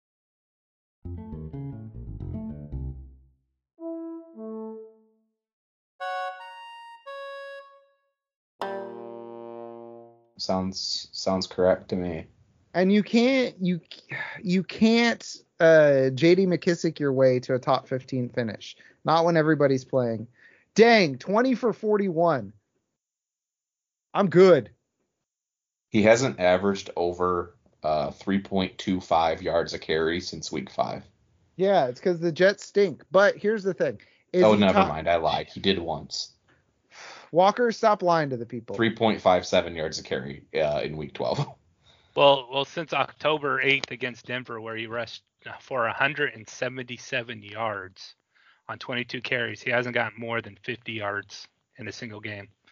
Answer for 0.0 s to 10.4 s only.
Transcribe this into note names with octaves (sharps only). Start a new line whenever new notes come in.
F2
A3
D#2
C#3
A2
A#1
G#1
F1
A3
D2
C2
E4
A3
C#5 F#5
A#5
C#5
A#2 G3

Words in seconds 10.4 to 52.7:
Sounds sounds correct to me. and you can't you you can't uh JD McKissic your way to a top 15 finish. Not when everybody's playing. Dang, 20 for 41. I'm good. He hasn't averaged over uh 3.25 yards a carry since week five. Yeah, it's because the Jets stink. But here's the thing. Is oh, never top- mind. I lied. He did once. Walker, stop lying to the people. 3.57 yards a carry uh, in week 12. Well, well, since October 8th against Denver, where he rushed Uh, for 177 yards on 22 carries, he hasn't gotten more than 50 yards in a single game.